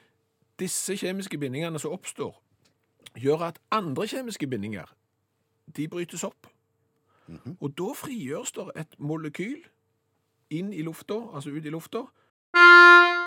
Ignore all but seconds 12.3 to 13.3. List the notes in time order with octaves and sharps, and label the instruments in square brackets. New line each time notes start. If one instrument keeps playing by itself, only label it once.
[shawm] F4